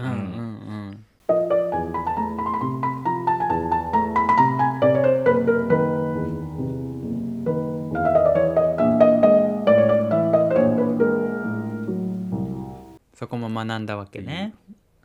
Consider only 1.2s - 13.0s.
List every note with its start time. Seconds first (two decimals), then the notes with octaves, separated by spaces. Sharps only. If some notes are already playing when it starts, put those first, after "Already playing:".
1.29 F3 D#5
1.50 D5
1.72 E2 G#5
1.94 B5
2.07 A5
2.17 A3 A#5
2.39 B5
2.46 C6
2.54 B5
2.61 C3 C6
2.83 B5
3.05 F3 A#5
3.27 A5
3.40 G#5
3.49 E2 A5
3.72 A5
3.93 A3 A#5
4.16 B5
4.29 B5
4.38 C3 A#5
4.59 G#5
4.82 C3 D5
4.95 C#5
5.04 C5
5.26 F#1 B4
5.47 A#4
5.70 D#3 B4
6.14 E2
6.58 C3
7.02 F#1
7.46 D#3 B4
7.91 E2 F5
8.05 E5
8.15 D#5
8.25 D5
8.35 E3 C#5
8.56 D#5
8.78 A#1 E5
9.00 D#5
9.23 G#3 D#5
9.67 A2 D5
9.78 C#5
9.89 D5
10.11 E3 E5
10.33 D#5
10.50 C5
10.55 A#1 C#5
10.78 B4
10.99 G#3 A#4
11.44 A2
11.87 F#3
12.32 C2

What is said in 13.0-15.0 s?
そこも学んだわけね。